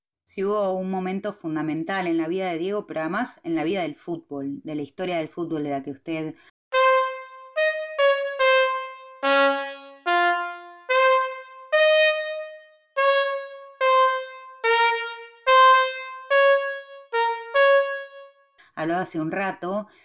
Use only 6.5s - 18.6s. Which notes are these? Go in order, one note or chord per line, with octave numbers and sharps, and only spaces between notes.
C5
D#5
C#5
C5
C#4
F4
C5
D#5
C#5
C5
A#4
C5
C#5
A#4
C#5